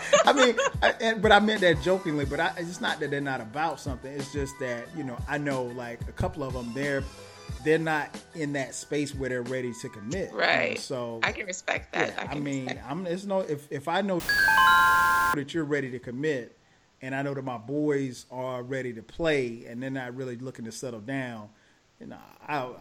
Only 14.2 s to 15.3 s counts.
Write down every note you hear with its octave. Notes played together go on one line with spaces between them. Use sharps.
G#6
G6
A5
C6
F6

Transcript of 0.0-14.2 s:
I mean, I, and, but I meant that jokingly. But I, it's not that they're not about something. It's just that you know I know like a couple of them they're they're not in that space where they're ready to commit. you know, Right. so I can respect that. yeah, I, can mean, I'm it's no if if I know